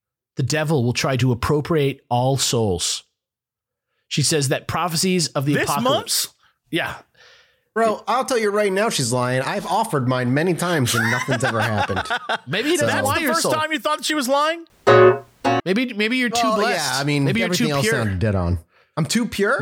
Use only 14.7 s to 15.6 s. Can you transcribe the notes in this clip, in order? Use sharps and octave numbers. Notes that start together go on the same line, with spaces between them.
A#2 G#3 F#4 C#5
A#2 C#4 F#4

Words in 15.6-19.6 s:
Maybe maybe you're too Well, blessed. yeah, I mean, maybe you're everything too else pure, sounded dead on. I'm too pure?